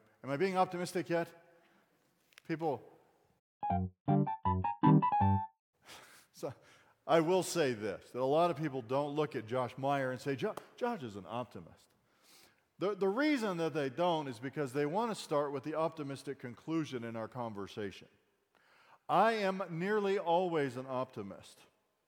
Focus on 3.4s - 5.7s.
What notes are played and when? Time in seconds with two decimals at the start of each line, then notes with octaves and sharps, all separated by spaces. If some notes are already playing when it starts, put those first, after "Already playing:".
3.63 G#5
3.70 F#2 F5 G5
4.08 D3 G3 F5 G5
4.27 G5 A5
4.45 F#2 A5 B5
4.64 G#5 A#5
4.83 D#3 G3 C4 D#4 A5 B5
5.02 A5 B5
5.12 G#5
5.20 G2 G5 A5